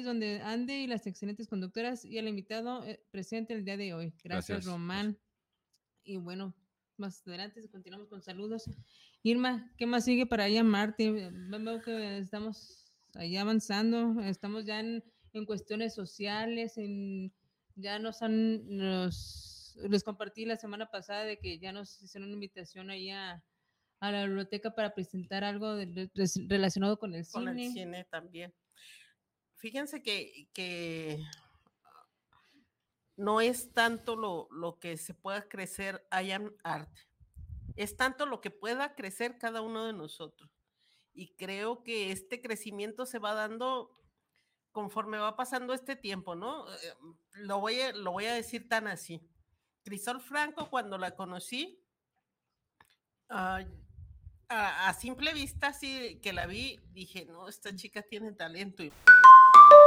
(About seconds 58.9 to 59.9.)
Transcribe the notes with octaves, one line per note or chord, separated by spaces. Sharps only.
F#6
C6
D6
D5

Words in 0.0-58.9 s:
donde ande y las excelentes conductoras y al invitado eh, presente el día de hoy. Gracias, Román. Y bueno, más adelante continuamos con saludos. Irma, ¿qué más sigue para llamarte? Veo que estamos ahí avanzando, estamos ya en, cuestiones sociales, en, ya nos han, nos, les compartí la semana pasada de que ya nos hicieron una invitación ahí a, la biblioteca para presentar algo relacionado con el cine. Con el cine también. Fíjense que, que no es tanto lo, lo que se pueda crecer allá en arte, es tanto lo que pueda crecer cada uno de nosotros. Y creo que este crecimiento se va dando conforme va pasando este tiempo, ¿no? Eh, lo voy a, lo voy a decir tan así. Crisol Franco, cuando la conocí, uh, a, simple vista, sí que la vi, dije, no, esta chica tiene talento y